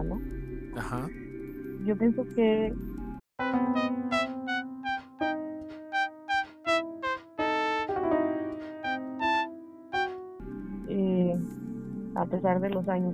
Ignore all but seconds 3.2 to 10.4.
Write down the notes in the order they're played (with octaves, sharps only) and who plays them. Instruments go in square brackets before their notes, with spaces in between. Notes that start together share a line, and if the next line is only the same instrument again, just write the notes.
[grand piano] C4 [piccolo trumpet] B4
[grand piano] B3
C4
[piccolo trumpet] D#5
[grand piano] C4 [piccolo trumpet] E5
[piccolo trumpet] F#5
G5
[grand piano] D#4 [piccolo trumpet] G5
[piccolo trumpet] G5
G5
[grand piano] E4 [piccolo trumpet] E5
[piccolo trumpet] C5
[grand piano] D#4 [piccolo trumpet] A4
[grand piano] G4
F#4
E4
D#4
[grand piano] C4 [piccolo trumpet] G5
[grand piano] E4 [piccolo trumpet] A5
[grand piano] F#4 [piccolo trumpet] G5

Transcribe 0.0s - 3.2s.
no ajá. Yo pienso que